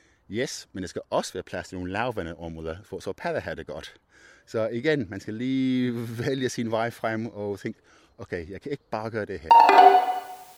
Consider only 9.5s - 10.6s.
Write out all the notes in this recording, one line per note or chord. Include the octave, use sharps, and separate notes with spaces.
A#5
A5
G4
F#5